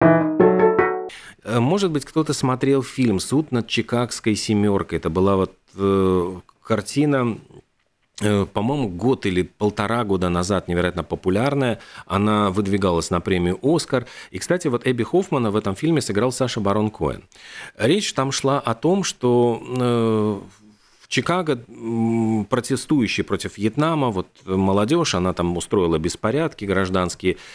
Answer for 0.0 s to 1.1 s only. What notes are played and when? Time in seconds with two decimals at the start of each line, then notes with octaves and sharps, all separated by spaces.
0.01 E3 D#4
0.21 D#4
0.39 F#3 A4
0.59 A4
0.79 F#4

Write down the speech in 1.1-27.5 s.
Э, может быть, кто-то смотрел фильм «Суд над Чикагской семеркой». Это была вот э, картина э, по-моему, год или полтора года назад невероятно популярная. Она выдвигалась на премию «Оскар». И, кстати, вот Эбби Хоффмана в этом фильме сыграл Саша Барон Коэн. Речь там шла о том, что в Чикаго протестующие против Вьетнама, вот молодежь, она там устроила беспорядки гражданские,